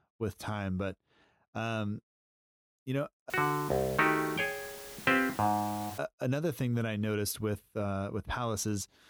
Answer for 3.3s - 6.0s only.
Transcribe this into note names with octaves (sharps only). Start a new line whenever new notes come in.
D3 F#4
C2
D#3 A3 D#4 F#4 G4
G#4 C#5 G5
C4 F4 G4 B4 C5
G#2